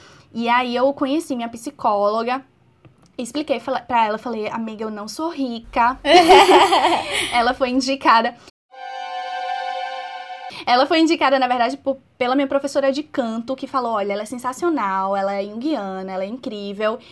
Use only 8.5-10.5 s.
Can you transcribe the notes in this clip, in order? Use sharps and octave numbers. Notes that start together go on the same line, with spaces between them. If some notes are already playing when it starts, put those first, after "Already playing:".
C5 F#5 G5 A5